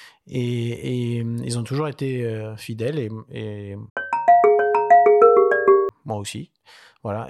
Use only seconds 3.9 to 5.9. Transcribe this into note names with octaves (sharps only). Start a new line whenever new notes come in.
C#5
A#5
F5
G#4
C#5
A#5
F5
G#4
A#4
G4
D5
G4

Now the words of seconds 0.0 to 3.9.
Et, et ils ont toujours été euh, fidèles et, et